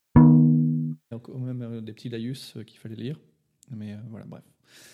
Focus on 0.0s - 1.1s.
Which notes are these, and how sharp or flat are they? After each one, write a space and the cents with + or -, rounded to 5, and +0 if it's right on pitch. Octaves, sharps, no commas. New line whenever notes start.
D#3 +0 B3 -25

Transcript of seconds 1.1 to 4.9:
a quand même euh, des petits laïus qu'il fallait lire. Mais euh, voilà, bref.